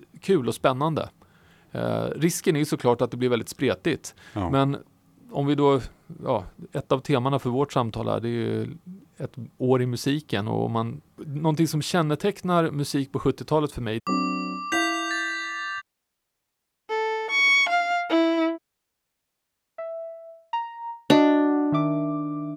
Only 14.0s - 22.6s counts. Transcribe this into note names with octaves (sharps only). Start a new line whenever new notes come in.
F#3 C4 D4 D6
E4 F5 G6 B6 F7
A6
A4
C#6
F5
E4
E5
A#5
D4 F#4 D#5 F#5
D#3 E5 D6